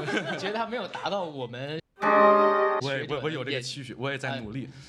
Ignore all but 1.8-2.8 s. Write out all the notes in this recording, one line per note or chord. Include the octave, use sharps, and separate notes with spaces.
G#3 C#4 D4 G4 D#5